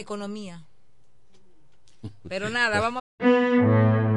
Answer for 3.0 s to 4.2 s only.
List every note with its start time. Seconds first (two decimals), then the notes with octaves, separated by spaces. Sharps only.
3.21 B3
3.61 A2